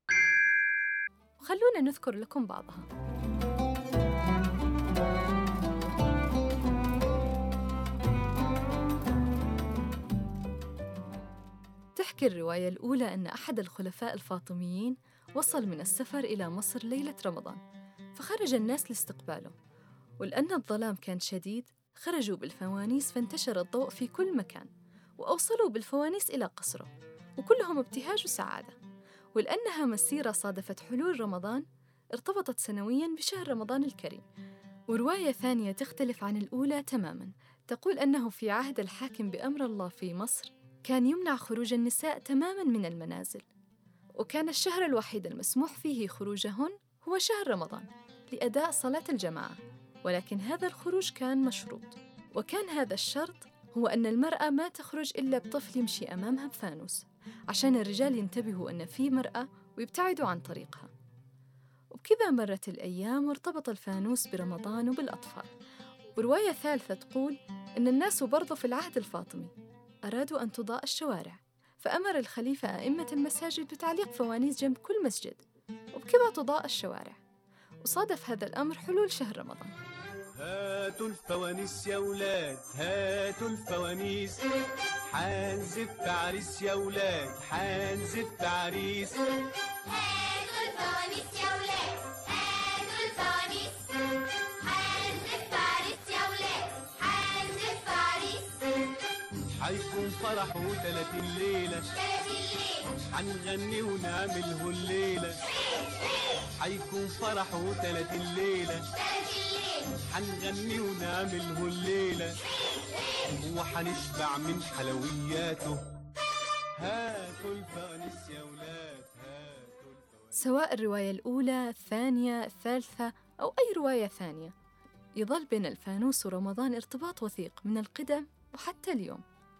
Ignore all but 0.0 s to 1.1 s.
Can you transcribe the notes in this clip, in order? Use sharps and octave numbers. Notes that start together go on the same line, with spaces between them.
G6 G#6 C7 D7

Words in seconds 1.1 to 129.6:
وخلونا نذكر لكم بعضها. تحكي الرواية الأولى أن أحد الخلفاء الفاطميين وصل من السفر إلى مصر ليلة رمضان فخرج الناس لاستقباله. ولأن الظلام كان شديد خرجوا بالفوانيس فانتشر الضوء في كل مكان وأوصلوا بالفوانيس إلى قصره وكلهم ابتهاج وسعادة. ولأنها مسيرة صادفت حلول رمضان ارتبطت سنوياً بشهر رمضان الكريم. ورواية ثانية تختلف عن الأولى تماماً. تقول أنه في عهد الحاكم بأمر الله في مصر كان يمنع خروج النساء تماماً من المنازل. وكان الشهر الوحيد المسموح فيه خروجهن هو شهر رمضان لأداء صلاة الجماعة. ولكن هذا الخروج كان مشروط. وكان هذا الشرط هو أن المرأة ما تخرج إلا بطفل يمشي أمامها بفانوس عشان الرجال ينتبهوا أن في مرأة ويبتعدوا عن طريقها. وبكذا مرت الأيام وارتبط الفانوس برمضان وبالأطفال. ورواية ثالثة تقول أن الناس برضو في العهد الفاطمي أرادوا أن تضاء الشوارع فأمر الخليفة أئمة المساجد بتعليق فوانيس جنب كل مسجد وبكذا تضاء الشوارع. وصادف هذا الأمر حلول شهر رمضان. هاتوا الفوانيس يا ولاد هاتوا الفوانيس. حنزف عريس يا ولاد حنزف عريس هاتوا الفوانيس يا ولاد هاتوا الفوانيس. حنزف عريس يا ولاد حنزف عريس حيكون فرح وتلات الليلة تلات الليل حنغني ونعمله الليلة. حيكون فرح وتلات الليلة تلات الليل حنغني ونعمله الليلة. وحنشبع من حلوياته. هاتوا الفوانيس يا ولاد الفوانيس. سواء الرواية الأولى الثانية الثالثة أو أي رواية ثانية يظل بين الفانوس ورمضان ارتباط وثيق من القدم وحتى اليوم.